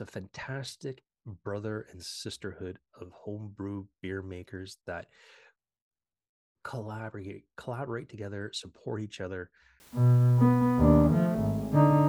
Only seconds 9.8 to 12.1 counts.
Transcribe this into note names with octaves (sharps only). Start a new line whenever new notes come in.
B2
B3
D#2 D4
F3 A3
G#1
D3 D#4